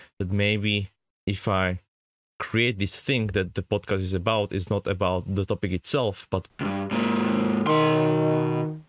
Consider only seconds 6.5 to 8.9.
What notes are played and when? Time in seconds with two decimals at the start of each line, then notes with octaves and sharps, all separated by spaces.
6.61 C#2 G2
6.91 G#2 A#3
7.67 B2 D#3 C6